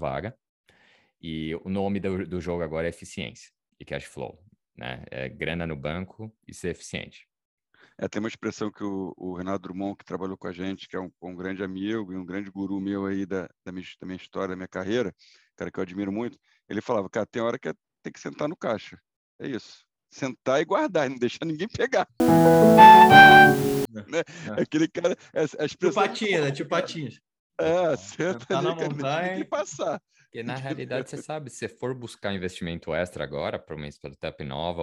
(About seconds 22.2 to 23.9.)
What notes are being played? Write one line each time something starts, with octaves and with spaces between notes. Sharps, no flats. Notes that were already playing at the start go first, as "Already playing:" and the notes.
Already playing: B3 E4
E3
B4
A3
F#3 A5
F#4
D3 G5
F#4
C#3
C#3